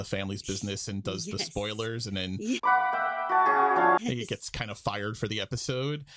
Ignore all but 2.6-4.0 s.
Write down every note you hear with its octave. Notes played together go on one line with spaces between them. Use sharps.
F#5 B5 D6
E5 G5
F#4 A5
C#4 F#4 G#4
F3 D4 C#5 F5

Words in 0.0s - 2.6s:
the family's business and does yes. the spoilers, and then yes.